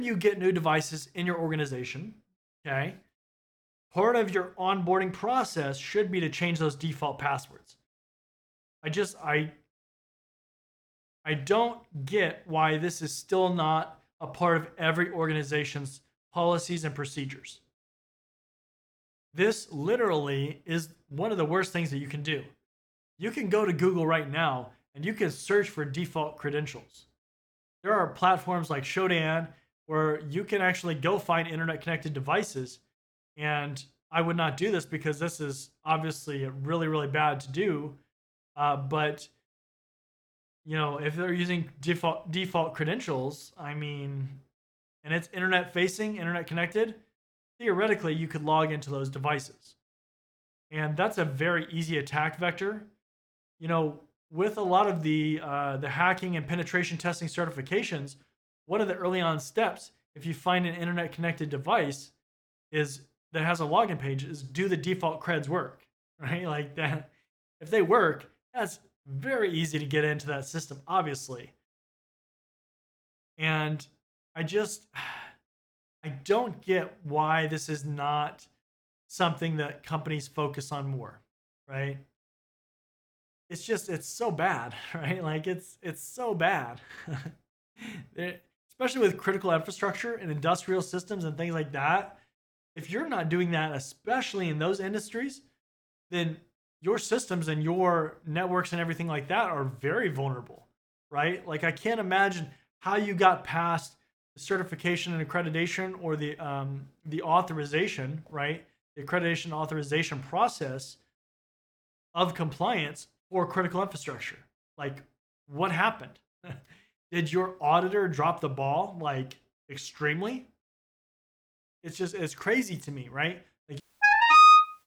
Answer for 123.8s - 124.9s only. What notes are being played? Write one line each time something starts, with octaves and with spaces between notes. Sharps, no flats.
G#5
A5
A#5
D#6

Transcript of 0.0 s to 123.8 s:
you get new devices in your organization, okay, part of your onboarding process should be to change those default passwords. I just I I don't get why this is still not a part of every organization's policies and procedures. This literally is one of the worst things that you can do. You can go to Google right now and you can search for default credentials there are platforms like Shodan where you can actually go find internet connected devices. And I would not do this because this is obviously really, really bad to do. Uh, but you know, if they're using default default credentials, I mean, and it's internet facing, internet connected, theoretically you could log into those devices. And that's a very easy attack vector. You know, with a lot of the uh, the hacking and penetration testing certifications, one of the early on steps, if you find an internet connected device, is that has a login page, is do the default creds work, right? Like that. If they work, that's very easy to get into that system, obviously. And I just, I don't get why this is not something that companies focus on more, right? It's just it's so bad, right? Like it's it's so bad. especially with critical infrastructure and industrial systems and things like that. If you're not doing that, especially in those industries, then your systems and your networks and everything like that are very vulnerable, right? Like I can't imagine how you got past the certification and accreditation or the um, the authorization, right? The accreditation authorization process of compliance for critical infrastructure. Like, what happened? Did your auditor drop the ball like extremely? It's just, it's crazy to me, right? Like,